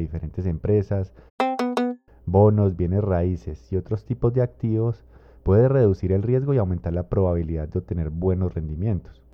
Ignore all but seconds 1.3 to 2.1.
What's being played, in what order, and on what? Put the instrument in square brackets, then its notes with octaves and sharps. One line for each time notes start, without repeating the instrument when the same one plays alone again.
[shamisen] C4
B3
B3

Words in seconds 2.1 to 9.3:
bonos, bienes raíces y otros tipos de activos, puedes reducir el riesgo y aumentar la probabilidad de obtener buenos rendimientos.